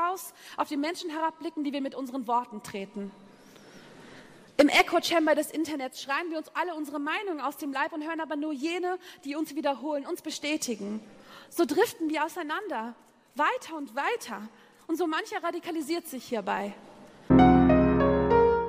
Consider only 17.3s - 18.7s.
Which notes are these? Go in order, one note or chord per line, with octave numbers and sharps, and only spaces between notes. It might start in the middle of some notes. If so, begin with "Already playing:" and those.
Already playing: C#2 C3 F3 C4 D#4
F#5
D#5
C#5
A#4